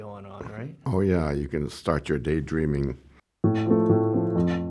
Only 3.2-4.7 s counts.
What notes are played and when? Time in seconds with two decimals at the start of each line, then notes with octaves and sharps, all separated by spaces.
3.44 A2
3.66 F3 A3
3.90 A2
4.13 F3 A3
4.35 F2